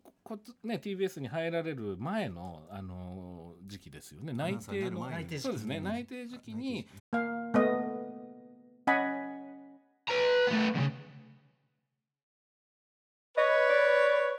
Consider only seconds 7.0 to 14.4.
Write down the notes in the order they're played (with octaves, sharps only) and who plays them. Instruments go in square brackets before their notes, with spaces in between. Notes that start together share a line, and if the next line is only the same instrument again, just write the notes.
[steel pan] A#3 F5
A3 B3 D#5
C#4 D#5 F#5 G#5 B5
[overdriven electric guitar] B4 A#5
A3 B3
E2 C#3
[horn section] B4 C#5 [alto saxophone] D#5
[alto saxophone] D5